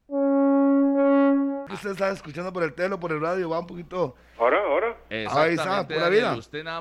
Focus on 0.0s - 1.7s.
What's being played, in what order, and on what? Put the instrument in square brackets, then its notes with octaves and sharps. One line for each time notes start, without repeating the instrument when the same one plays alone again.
[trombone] C#4
C#4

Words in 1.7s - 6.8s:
que usted está escuchando por el teléfono, por el radio, va un poquito. Ahora, ahora. Ahí está, pura vida. Usted nada